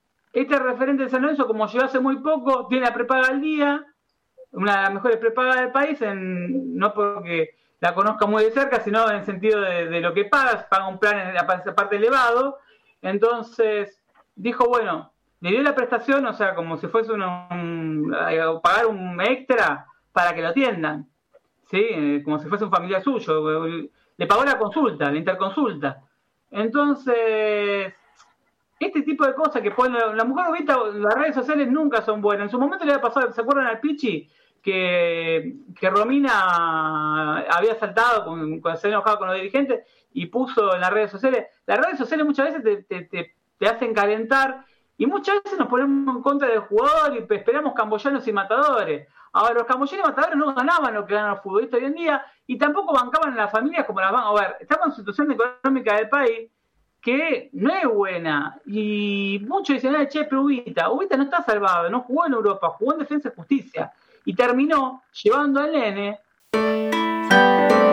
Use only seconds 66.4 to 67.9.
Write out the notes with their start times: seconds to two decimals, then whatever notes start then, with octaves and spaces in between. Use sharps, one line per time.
66.54 A3 D5
66.92 E4
67.30 G3 B3 G4
67.58 D4
67.70 A3 C4 D5